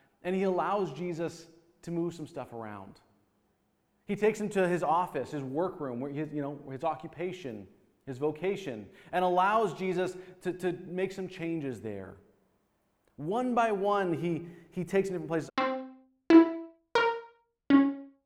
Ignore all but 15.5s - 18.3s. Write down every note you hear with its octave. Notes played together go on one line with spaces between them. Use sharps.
C4
E4
A#4
C#4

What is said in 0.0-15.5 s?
And he allows Jesus to move some stuff around. He takes him to his office, his workroom, where his, you know, his occupation, his vocation, and allows Jesus to, to make some changes there. One by one, he, he takes in different places.